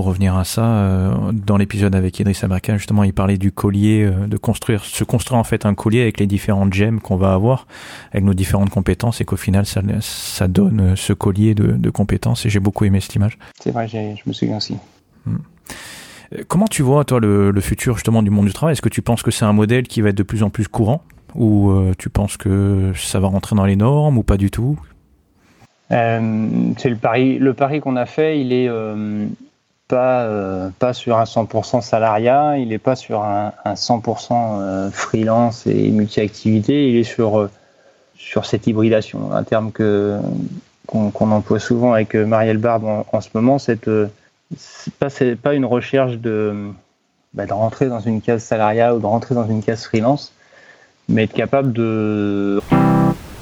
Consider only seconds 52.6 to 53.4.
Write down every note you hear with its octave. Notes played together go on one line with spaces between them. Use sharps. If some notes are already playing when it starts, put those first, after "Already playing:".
C3 E3 G3 C4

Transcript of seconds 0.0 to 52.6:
revenir à ça, euh, dans l'épisode avec Idriss Abraka, justement, il parlait du collier, euh, de construire, se construire en fait un collier avec les différentes gemmes qu'on va avoir, avec nos différentes compétences, et qu'au final ça, ça donne euh, ce collier de, de compétences. Et j'ai beaucoup aimé cette image. C'est vrai, je me souviens aussi. Hmm. Comment tu vois toi le, le, futur justement du monde du travail? Est-ce que tu penses que c'est un modèle qui va être de plus en plus courant, ou tu penses que ça va rentrer dans les normes, ou pas du tout? euh, c'est le pari, le pari qu'on a fait, il est euh, pas euh, pas sur un 100% salariat, il est pas sur un, un 100% freelance et multi-activité, il est sur sur cette hybridation, un terme que qu'on emploie souvent avec Marielle Barbe en, ce moment, cette c'est pas c'est pas une recherche de bah, de rentrer dans une case salariat ou de rentrer dans une case freelance, mais être capable de,